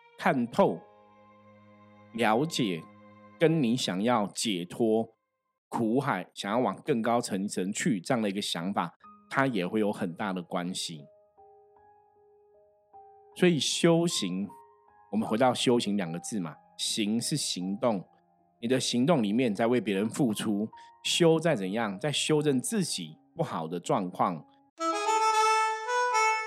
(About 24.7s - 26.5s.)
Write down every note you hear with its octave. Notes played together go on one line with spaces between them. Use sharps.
E4
G#4
A4
A4
A4
B4
A4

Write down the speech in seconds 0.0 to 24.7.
看透、了解，跟你想要解脱。苦海想要往更高层层去，这样的一个想法，它也会有很大的关系。所以修行，我们回到修行两个字嘛，行是行动，你的行动里面在为别人付出；修在怎样，在修正自己不好的状况，